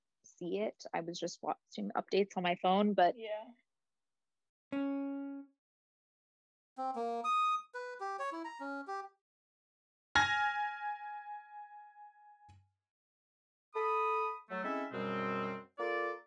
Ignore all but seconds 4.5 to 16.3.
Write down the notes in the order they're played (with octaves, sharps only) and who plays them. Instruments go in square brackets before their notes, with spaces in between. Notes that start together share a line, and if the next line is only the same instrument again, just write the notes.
[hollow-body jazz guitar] C#4
[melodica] C4
A#3
D#6
B4
G4
C#5
E4
A#5
C#4
G4
[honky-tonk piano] G#5 F6 G#6 A#6
[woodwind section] A4 B5 D#6
F#3 A3
G#3 C4 C#4 E4 A4 E5
F#2 B2 G3 G#3 C4
A#3 F4 A4 D5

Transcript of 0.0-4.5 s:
see it. I was just watching updates on my phone, but Yeah.